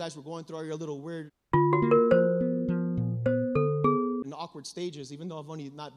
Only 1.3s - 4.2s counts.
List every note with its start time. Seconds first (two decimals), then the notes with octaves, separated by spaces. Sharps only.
1.53 D3 F4
1.73 F#4
1.82 A#3
1.91 A#4
2.11 F3 C5
2.41 B3
2.69 F3
2.97 A#2
3.26 B3 C5
3.55 D3 A4
3.84 B3 G#4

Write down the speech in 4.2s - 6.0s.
and awkward stages, even though I've only not